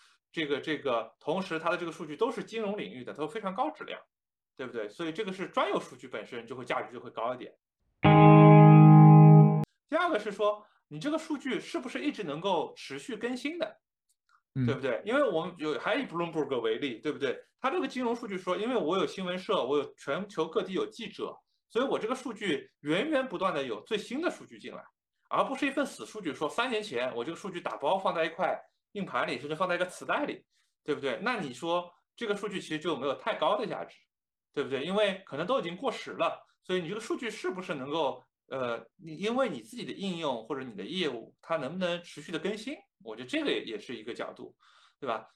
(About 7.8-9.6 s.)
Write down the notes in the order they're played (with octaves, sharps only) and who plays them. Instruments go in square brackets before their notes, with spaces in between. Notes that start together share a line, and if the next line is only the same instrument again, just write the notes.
[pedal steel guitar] D#3 G#3